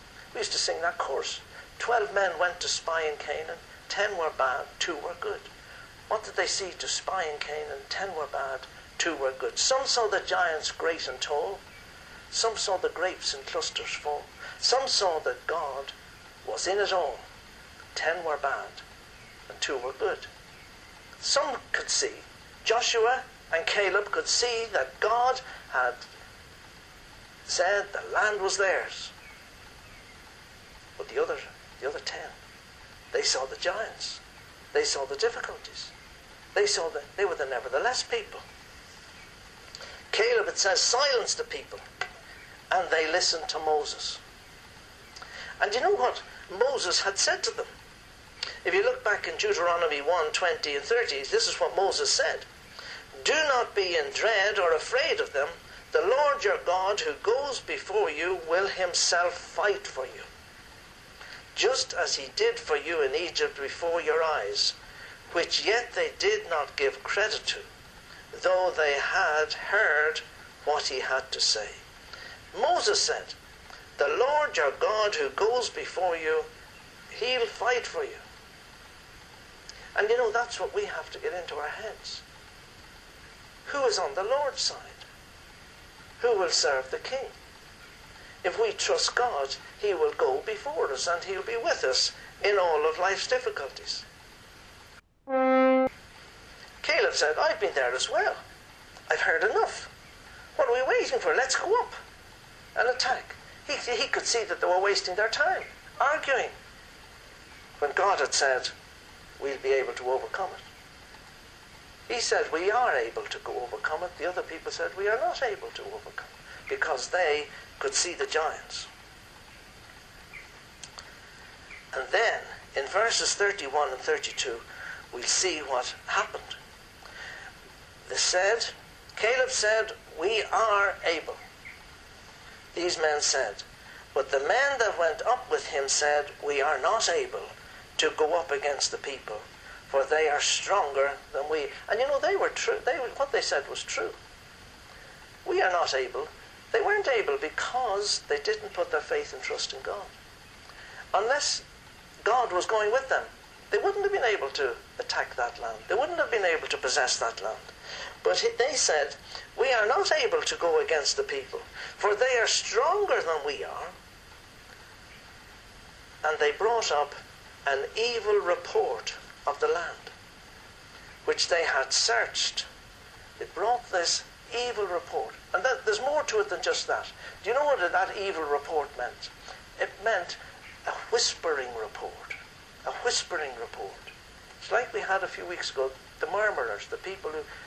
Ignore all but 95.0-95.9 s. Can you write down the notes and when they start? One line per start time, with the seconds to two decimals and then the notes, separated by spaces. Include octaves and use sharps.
95.29 C4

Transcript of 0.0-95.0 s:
We used to sing that chorus. Twelve men went to spy in Canaan. Ten were bad, two were good. What did they see to spy in Canaan? Ten were bad, two were good. Some saw the giants great and tall. Some saw the grapes in clusters fall. Some saw that God was in it all. Ten were bad, and two were good. Some could see, Joshua and Caleb could see that God had said the land was theirs. But the other, the other ten, they saw the giants. They saw the difficulties. They saw that they were the nevertheless people. Caleb, it says, silenced the people, and they listened to Moses. And you know what Moses had said to them? If you look back in Deuteronomy 1 20 and 30, this is what Moses said Do not be in dread or afraid of them. The Lord your God, who goes before you, will himself fight for you, just as he did for you in Egypt before your eyes, which yet they did not give credit to, though they had heard what he had to say. Moses said, The Lord your God, who goes before you, he'll fight for you. And you know, that's what we have to get into our heads. Who is on the Lord's side? Who will serve the King? If we trust God, He will go before us and He'll be with us in all of life's difficulties.